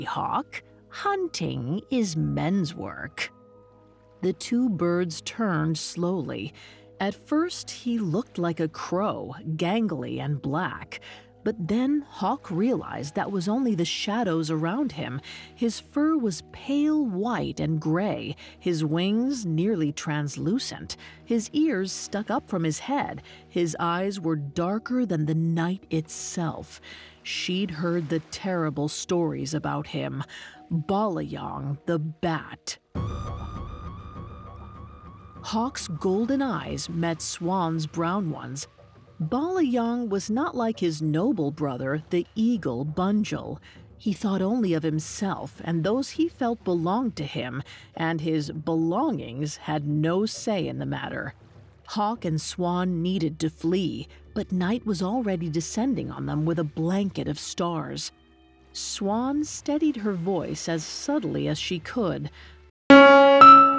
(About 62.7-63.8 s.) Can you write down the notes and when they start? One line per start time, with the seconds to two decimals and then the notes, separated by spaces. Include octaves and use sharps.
62.90 C#4
63.41 E6